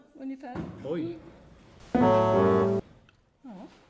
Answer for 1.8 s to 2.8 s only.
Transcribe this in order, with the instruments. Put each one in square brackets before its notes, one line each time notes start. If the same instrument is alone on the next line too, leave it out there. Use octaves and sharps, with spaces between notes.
[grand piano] B3
[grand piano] A2 A3 [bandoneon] F#3
[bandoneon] F#2 [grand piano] G3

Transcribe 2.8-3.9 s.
Ja.